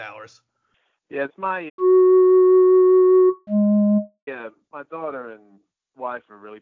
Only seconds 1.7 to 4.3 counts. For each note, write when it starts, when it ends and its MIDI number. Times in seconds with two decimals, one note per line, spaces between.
1.80 3.29 66
3.49 3.97 56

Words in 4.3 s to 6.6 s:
uh, my daughter and wife are really